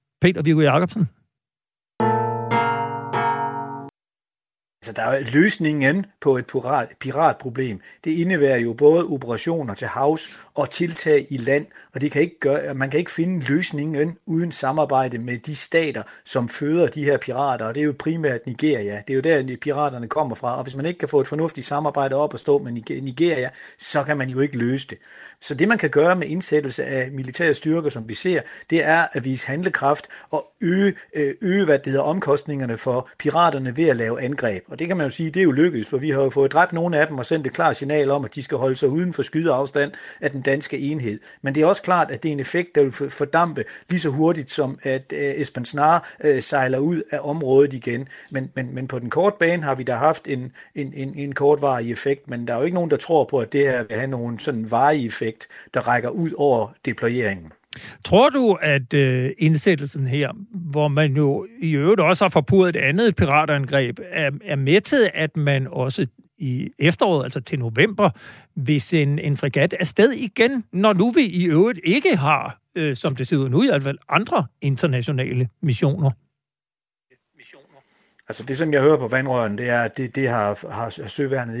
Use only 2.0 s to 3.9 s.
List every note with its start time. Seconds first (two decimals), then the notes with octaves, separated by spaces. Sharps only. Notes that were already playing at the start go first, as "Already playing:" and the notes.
Already playing: A#2 A3
2.51 C#3 F#3 A#3 F5
3.13 C#3 F#3 A#3